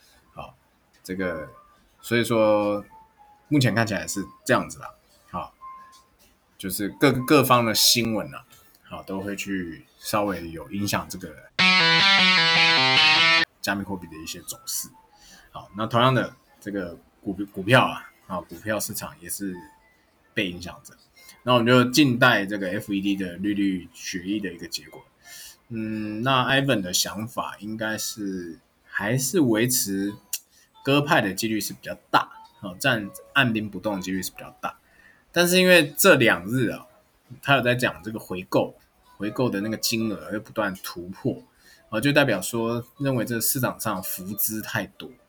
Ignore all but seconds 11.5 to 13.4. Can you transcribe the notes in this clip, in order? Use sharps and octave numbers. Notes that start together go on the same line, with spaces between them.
F#3
E3
G3
F#3
E3
E3
C3
D#3
E3